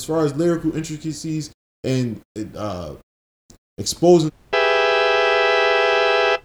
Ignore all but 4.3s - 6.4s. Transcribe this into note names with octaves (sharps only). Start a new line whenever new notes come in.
G4 G#4 B4 E5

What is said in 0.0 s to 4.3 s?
far as lyrical intricacies and uh, exposing